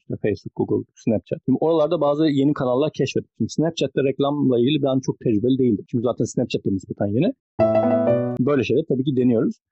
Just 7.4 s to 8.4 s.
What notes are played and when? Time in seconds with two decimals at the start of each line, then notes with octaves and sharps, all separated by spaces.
7.59 A2 E5
7.75 E5
7.83 B3
7.90 E5
8.07 B2 D5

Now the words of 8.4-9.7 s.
Böyle şeyler tabii ki deniyoruz.